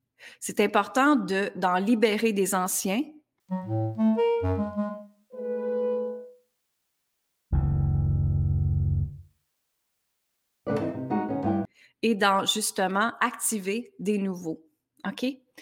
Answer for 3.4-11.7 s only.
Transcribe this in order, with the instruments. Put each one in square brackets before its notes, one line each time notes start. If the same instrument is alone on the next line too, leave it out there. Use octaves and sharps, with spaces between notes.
[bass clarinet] F#3
A2
A3
A#4
F#2
G#3
G#3
[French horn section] G#3 A3 B4
[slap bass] F#1 D2 E3
[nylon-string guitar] D3 B3 B4 D5
E3 C4 D#4
C3
G3 G#3 D#4 F#4
D#3 B3 C#4
G2 B3 E4 G5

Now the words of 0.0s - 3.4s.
C'est important de d'en libérer des anciens